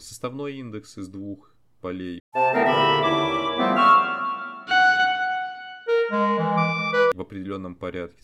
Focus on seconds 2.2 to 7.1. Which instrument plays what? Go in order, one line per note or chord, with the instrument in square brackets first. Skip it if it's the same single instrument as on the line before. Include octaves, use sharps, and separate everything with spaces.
[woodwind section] C3 A5
D3 E3 A3 B3 C4 A#4
E2 A#2 D3 G4 E5 B5
D#2 C#4 E4 D6
C#3 F3 G3 A3 B3 C4
C#6 E6 F6
[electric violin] F#5
[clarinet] A#4
G#3
E3
D6
B4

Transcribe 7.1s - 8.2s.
в определенном порядке